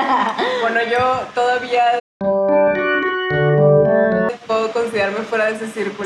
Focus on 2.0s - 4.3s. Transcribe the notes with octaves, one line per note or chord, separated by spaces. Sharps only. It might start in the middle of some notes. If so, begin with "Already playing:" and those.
G3
D4
F#4
F#4
D3
G3
A3
F#3